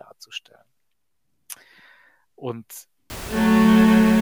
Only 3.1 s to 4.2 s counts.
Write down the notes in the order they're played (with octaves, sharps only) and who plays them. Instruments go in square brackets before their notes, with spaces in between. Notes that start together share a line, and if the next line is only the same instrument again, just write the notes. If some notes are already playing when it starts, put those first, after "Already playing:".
[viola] F#3 A3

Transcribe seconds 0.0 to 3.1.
darzustellen. Und